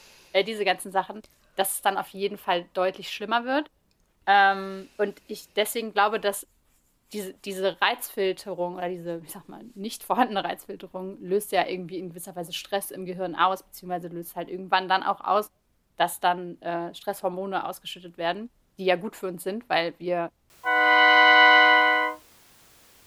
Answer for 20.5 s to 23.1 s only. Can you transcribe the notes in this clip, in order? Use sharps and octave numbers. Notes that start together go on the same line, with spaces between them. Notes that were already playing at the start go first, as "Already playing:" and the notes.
D#4 B4 F#5 B5 C6